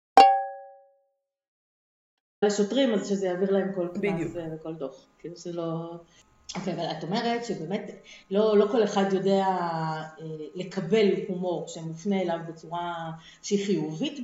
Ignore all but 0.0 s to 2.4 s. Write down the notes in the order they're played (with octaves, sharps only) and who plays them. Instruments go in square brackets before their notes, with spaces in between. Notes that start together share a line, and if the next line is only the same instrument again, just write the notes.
[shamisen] C#5 G5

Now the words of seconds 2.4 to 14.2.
לשוטרים, אז שזה יעביר להם כל קנס. אה, וכל דוח. כאילו זה לא... אוקיי, אבל את אומרת שבאמת לא, לא כל אחד יודע אה, לקבל הומור שמופנה אליו בצורה שהיא חיובית